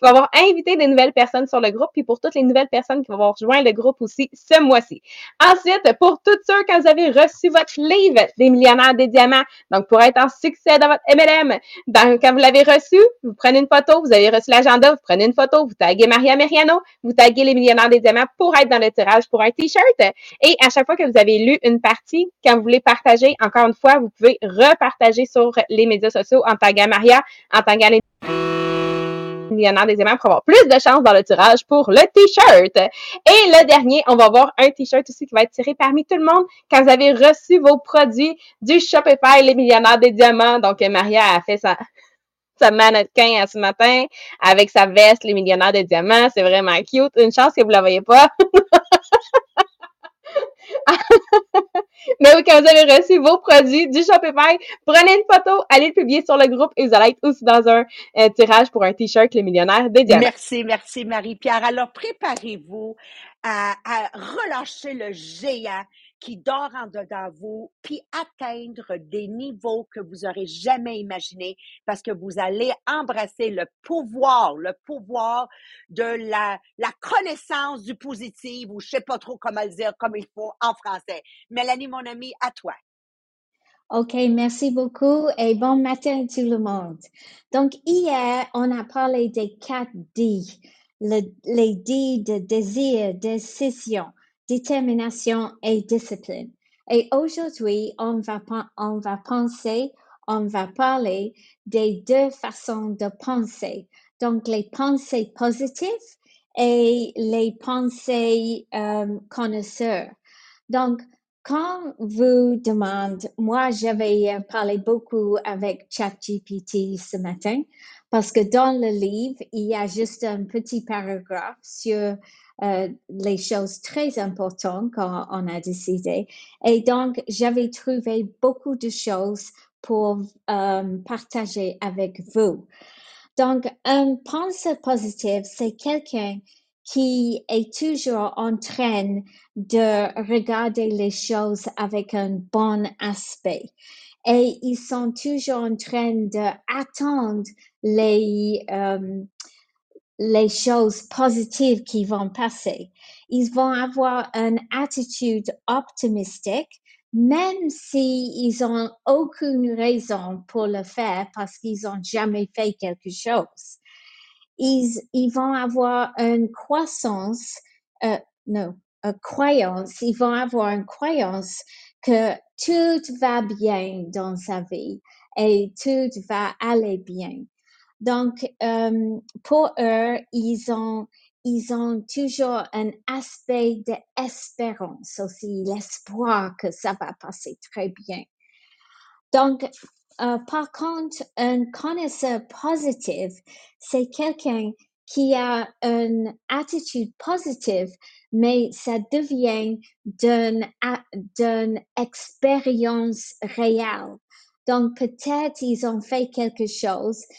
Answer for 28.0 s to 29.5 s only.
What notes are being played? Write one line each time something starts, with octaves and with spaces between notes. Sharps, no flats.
E3 F#4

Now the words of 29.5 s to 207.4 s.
millionnaires des diamants pour avoir plus de chance dans le tirage pour le t-shirt. Et le dernier, on va avoir un t-shirt aussi qui va être tiré parmi tout le monde quand vous avez reçu vos produits du Shopify les millionnaires des diamants. Donc, Maria a fait sa, sa mannequin ce matin avec sa veste, les millionnaires des diamants. C'est vraiment cute. Une chance que vous la voyez pas. Mais oui, quand vous avez reçu vos produits du Shopify, prenez une photo, allez le publier sur le groupe et vous allez être aussi dans un euh, tirage pour un t-shirt Les Millionnaires des Diamants. Merci, merci Marie-Pierre. Alors, préparez-vous à relâcher le géant qui dort en dedans vous, puis atteindre des niveaux que vous aurez jamais imaginés parce que vous allez embrasser le pouvoir, le pouvoir de la, la connaissance du positif ou je sais pas trop comment le dire comme il faut en français. Mélanie, mon amie, à toi. OK, merci beaucoup et bon matin tout le monde. Donc, hier, on a parlé des quatre D, les D de désir, décision, détermination et discipline. Et aujourd'hui, on va, on va penser, on va parler des deux façons de penser. Donc, les pensées positives et les pensées euh, connaisseurs. Donc, quand vous demandez, moi, j'avais parlé beaucoup avec ChatGPT ce matin parce que dans le livre, il y a juste un petit paragraphe sur euh, les choses très importantes quand on a décidé. Et donc, j'avais trouvé beaucoup de choses pour euh, partager avec vous. Donc, un pensée positive, c'est quelqu'un qui est toujours en train de regarder les choses avec un bon aspect. Et ils sont toujours en train d'attendre les, euh, les choses positives qui vont passer. Ils vont avoir une attitude optimistique, même s'ils ont aucune raison pour le faire parce qu'ils n'ont jamais fait quelque chose. Ils, ils vont avoir une croissance, euh, non, une croyance, ils vont avoir une croyance que tout va bien dans sa vie et tout va aller bien. Donc, euh, pour eux, ils ont, ils ont toujours un aspect d'espérance aussi, l'espoir que ça va passer très bien. Donc, euh, par contre, un connaisseur positif, c'est quelqu'un qui a une attitude positive, mais ça devient d'une, d'une expérience réelle. Donc, peut-être ils ont fait quelque chose